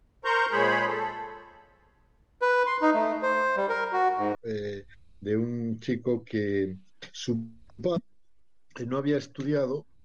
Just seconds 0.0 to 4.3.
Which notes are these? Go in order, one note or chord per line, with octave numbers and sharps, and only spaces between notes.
A#4 C5 A#5 C#6 G6
A#2 G#3 G#4 C5 C#5 B5
A4
B4
C6
D#4
A3
C5
G3
A#4
F#4
G#2